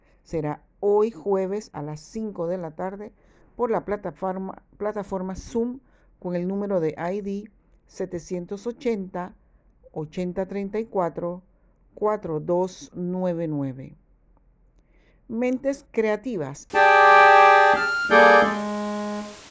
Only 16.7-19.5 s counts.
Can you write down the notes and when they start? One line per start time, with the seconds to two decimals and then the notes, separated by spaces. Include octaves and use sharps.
16.74 G4 G#4 D5 G5 A5
17.76 F6
18.10 G3 A#3 G#4 A4 D5 G6
18.42 G#3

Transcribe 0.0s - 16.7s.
Será hoy jueves a las 5 de la tarde por la plataforma, plataforma Zoom con el número de ID 780 8034 4299. Mentes Creativas